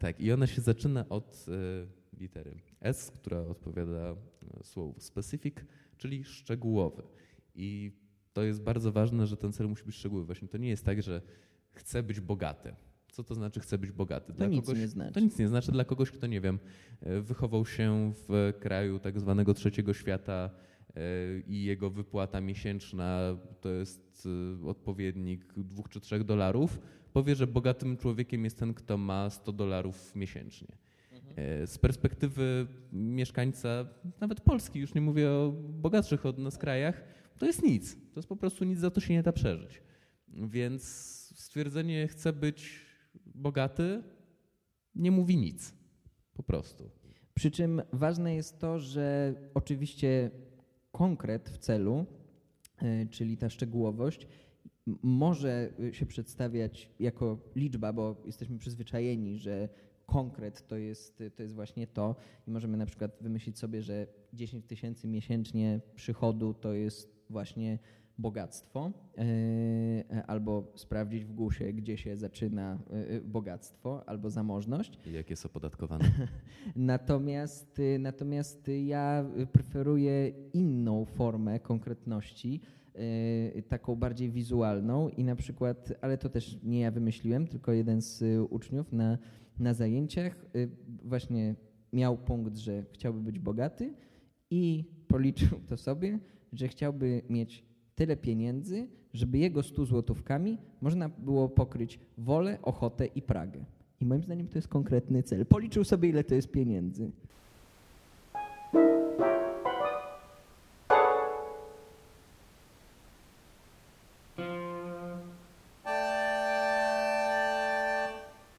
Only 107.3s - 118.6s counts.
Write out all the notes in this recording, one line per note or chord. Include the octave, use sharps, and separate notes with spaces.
G#5
D4 E4 A#4 C5 D#5 E5
F4 G4 C#5 E5 G5 A#5
B4 C5 F#5 G5 B5 C6
D5 D#6
G#4 A4 B4 C#5 D5 F#5
F3
A3 D5 G5 A5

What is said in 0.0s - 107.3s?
Tak, i ona się zaczyna od e, litery S, która odpowiada e, słowu specific, czyli szczegółowy. I to jest bardzo ważne, że ten cel musi być szczegółowy. Właśnie to nie jest tak, że chcę być bogaty. Co to znaczy chcę być bogaty? Dla to nic kogoś, nie znaczy. To nic nie znaczy dla kogoś, kto nie wiem, wychował się w kraju tak zwanego trzeciego świata, E, i jego wypłata miesięczna to jest e, odpowiednik dwóch czy trzech dolarów, powie, że bogatym człowiekiem jest ten, kto ma 100 dolarów miesięcznie. Mhm. E, z perspektywy mieszkańca, nawet Polski, już nie mówię o bogatszych od nas krajach, to jest nic. To jest po prostu nic, za to się nie da przeżyć. Więc stwierdzenie chcę być bogaty nie mówi nic. Po prostu. Przy czym ważne jest to, że oczywiście konkret w celu, e, czyli ta szczegółowość, może się przedstawiać jako liczba, bo jesteśmy przyzwyczajeni, że konkret to jest, to jest właśnie to i możemy na przykład wymyślić sobie, że 10 tysięcy miesięcznie przychodu to jest właśnie bogactwo, e, albo sprawdzić w GUSie, gdzie się zaczyna e, bogactwo albo zamożność. I jak jest opodatkowane. natomiast, natomiast ja preferuję inną formę konkretności, e, taką bardziej wizualną i na przykład, ale to też nie ja wymyśliłem, tylko jeden z uczniów na, na zajęciach właśnie miał punkt, że chciałby być bogaty i policzył to sobie, że chciałby mieć tyle pieniędzy, żeby jego 100 złotówkami można było pokryć wolę, ochotę i pragę. I moim zdaniem to jest konkretny cel. Policzył sobie, ile to jest pieniędzy.